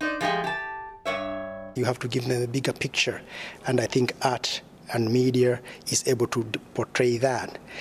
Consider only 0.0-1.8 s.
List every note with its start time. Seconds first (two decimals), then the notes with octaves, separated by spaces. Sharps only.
0.01 D#4 C5 D5
0.21 F3 G#3 A3 G4 G#4
0.44 G4 A5
1.05 G2 C#5 E5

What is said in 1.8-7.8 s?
You have to give them a bigger picture. And I think art and media is able to portray that.